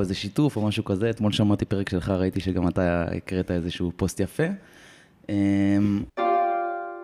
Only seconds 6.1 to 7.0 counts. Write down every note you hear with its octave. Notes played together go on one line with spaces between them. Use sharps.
F4 G4 D5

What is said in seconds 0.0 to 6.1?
איזה שיתוף או משהו כזה. אתמול שמעתי פרק שלך, ראיתי שגם אתה הקראת איזשהו פוסט יפה. אמ,